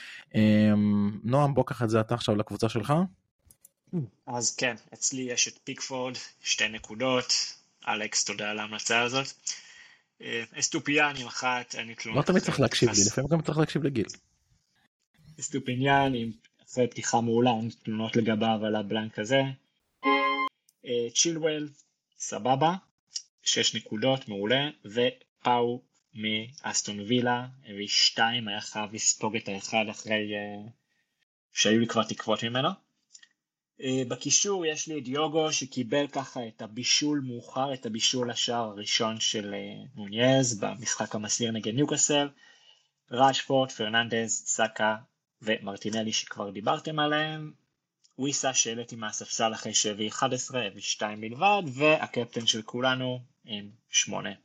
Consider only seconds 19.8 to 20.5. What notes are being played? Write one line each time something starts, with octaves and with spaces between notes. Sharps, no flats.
C#4 G#4 C6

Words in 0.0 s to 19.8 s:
Um, נועם בוא קח את זה אתה עכשיו לקבוצה שלך. אז כן אצלי יש את פיקפורד שתי נקודות אלכס תודה על ההמלצה הזאת. אסטופיאן עם אחת אין לי תלונות. לא תמיד צריך להקשיב לי לפעמים גם צריך להקשיב לגיל. סטופיניאן עם אחרי פתיחה מעולה, אין תלונות לגביו על ה blank הזה.